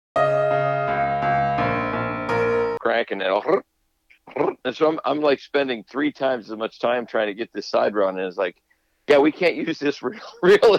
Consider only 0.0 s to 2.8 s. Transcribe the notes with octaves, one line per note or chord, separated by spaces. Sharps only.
C#3 D#5
C#3
C#2
C#2
A#1
A#1
A#1 A#4